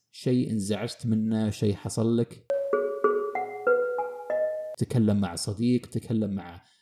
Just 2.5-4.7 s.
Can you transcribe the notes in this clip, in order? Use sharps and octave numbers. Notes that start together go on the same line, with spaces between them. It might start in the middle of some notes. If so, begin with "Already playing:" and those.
Already playing: C#5
G#4
G#4
F#5
B4
G#5
D#5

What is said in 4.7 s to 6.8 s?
تكلم مع صديق تكلم مع